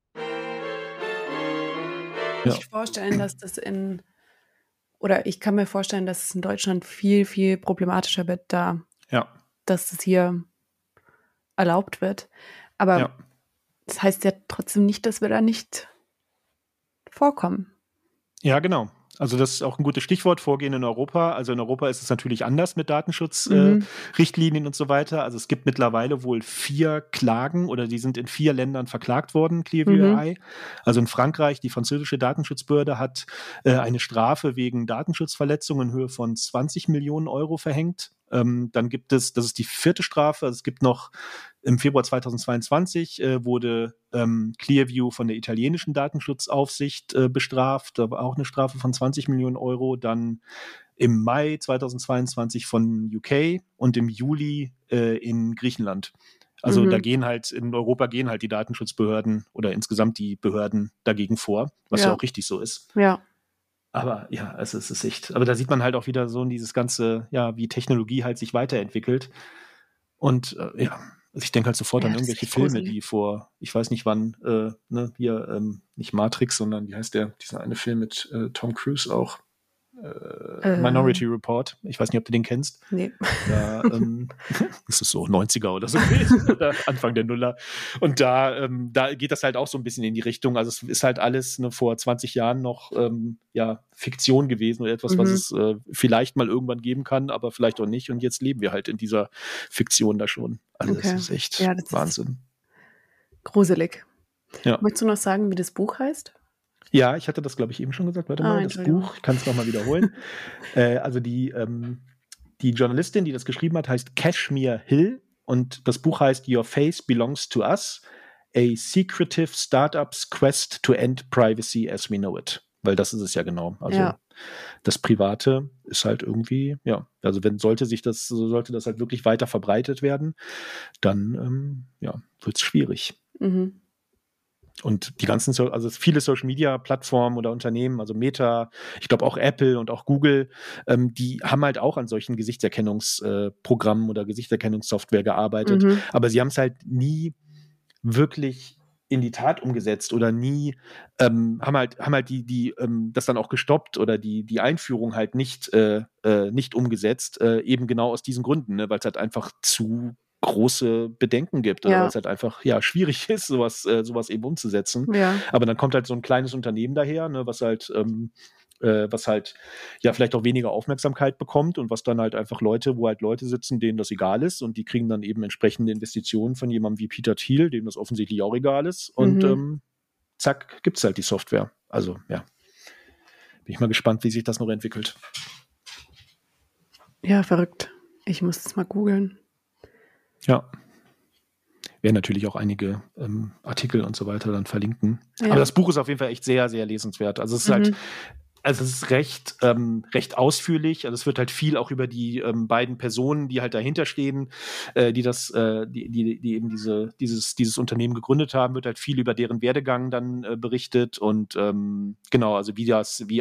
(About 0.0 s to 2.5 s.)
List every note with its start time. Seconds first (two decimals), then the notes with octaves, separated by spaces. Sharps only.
0.17 E3 A#3 A#4 C5 G5
0.61 G4 A4 C5 C#5
0.97 F#3 F4 A4 D#5 A5
1.28 D#3 C#4 G4 C#5 C6
1.74 E3 F4
2.13 F#4 A4 A#4 C5 D5 E5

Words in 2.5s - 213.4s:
nicht vorstellen, dass das in oder ich kann mir vorstellen, dass es in Deutschland viel, viel problematischer wird, da, Ja. dass es hier erlaubt wird. Aber Ja. das heißt ja trotzdem nicht, dass wir da nicht vorkommen. Ja, genau. Also das ist auch ein gutes Stichwort, Vorgehen in Europa. Also in Europa ist es natürlich anders mit Datenschutzrichtlinien Mhm. äh, und so weiter. Also es gibt mittlerweile wohl vier Klagen oder die sind in vier Ländern verklagt worden, Clearview Mhm. Also in Frankreich, die französische Datenschutzbehörde hat äh, eine Strafe wegen Datenschutzverletzungen in Höhe von 20 Millionen Euro verhängt. Ähm, dann gibt es, das ist die vierte Strafe, also es gibt noch im Februar 2022 äh, wurde ähm, Clearview von der italienischen Datenschutzaufsicht äh, bestraft, da war auch eine Strafe von 20 Millionen Euro. Dann im Mai 2022 von UK und im Juli äh, in Griechenland. Also Mhm. da gehen halt, in Europa gehen halt die Datenschutzbehörden oder insgesamt die Behörden dagegen vor, was ja, Ja. auch richtig so ist. Ja. Aber ja, es ist, es ist echt. Aber da sieht man halt auch wieder so dieses ganze, ja, wie Technologie halt sich weiterentwickelt. Und äh, ja, also ich denke halt sofort Ja, an irgendwelche Filme, die vor, ich weiß nicht wann, äh, ne, hier, ähm, nicht Matrix, sondern wie heißt der, dieser eine Film mit äh, Tom Cruise auch. Äh. Minority Report. Ich weiß nicht, ob du den kennst. Nee. Da, ähm, das ist so 90er oder so oder Anfang der Nuller. Und da, ähm, da geht das halt auch so ein bisschen in die Richtung. Also es ist halt alles ne, vor 20 Jahren noch ähm, ja, Fiktion gewesen oder etwas, was Mhm. es äh, vielleicht mal irgendwann geben kann, aber vielleicht auch nicht. Und jetzt leben wir halt in dieser Fiktion da schon. Also Okay. das ist echt Ja, das ist- Wahnsinn. Gruselig. Ja. Möchtest du noch sagen, wie das Buch heißt? Ja, ich hatte das, glaube ich, eben schon gesagt. Warte Ah, mal, das. Buch, ich kann es nochmal wiederholen. äh, also die, ähm, die Journalistin, die das geschrieben hat, heißt Kashmir Hill und das Buch heißt Your Face Belongs to Us, A Secretive Startup's Quest to End Privacy as We Know It. Weil das ist es ja genau. Also Ja. das Private ist halt irgendwie, ja, also wenn sollte sich das, so sollte das halt wirklich weiter verbreitet werden, dann ähm, ja, wird es schwierig. Mhm. Und die ganzen, so also viele Social Media Plattformen oder Unternehmen, also Meta, ich glaube auch Apple und auch Google, ähm, die haben halt auch an solchen Gesichtserkennungsprogrammen äh, oder Gesichtserkennungssoftware gearbeitet. Mhm. Aber sie haben es halt nie wirklich in die Tat umgesetzt oder nie ähm, haben halt haben halt die die ähm, das dann auch gestoppt oder die die Einführung halt nicht äh, äh, nicht umgesetzt äh, eben genau aus diesen Gründen ne, weil es halt einfach zu große Bedenken gibt oder Ja. weil es halt einfach ja schwierig ist sowas äh, sowas eben umzusetzen Ja. aber dann kommt halt so ein kleines Unternehmen daher, ne, was halt, ähm, äh, was halt ja vielleicht auch weniger Aufmerksamkeit bekommt und was dann halt einfach Leute, wo halt Leute sitzen, denen das egal ist und die kriegen dann eben entsprechende Investitionen von jemandem wie Peter Thiel, dem das offensichtlich auch egal ist und Mhm. ähm, zack, gibt's halt die Software. Also ja, bin ich mal gespannt, wie sich das noch entwickelt. Ja, verrückt. Ich muss es mal googeln. Ja. Werden natürlich auch einige ähm, Artikel und so weiter dann verlinken. Ja. Aber das Buch ist auf jeden Fall echt sehr, sehr lesenswert. Also es ist Mhm. halt, also es ist recht, ähm, recht ausführlich. Also es wird halt viel auch über die ähm, beiden Personen, die halt dahinter stehen, äh, die das, äh, die, die, die eben diese, dieses, dieses Unternehmen gegründet haben, wird halt viel über deren Werdegang dann äh, berichtet und ähm, genau, also wie das, wie